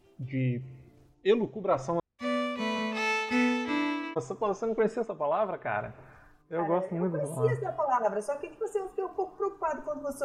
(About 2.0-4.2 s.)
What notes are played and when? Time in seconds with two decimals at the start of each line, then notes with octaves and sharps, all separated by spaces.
2.21 B3 D5
2.58 A3 B4
2.94 A4
3.30 B3 A4
3.67 D4 E4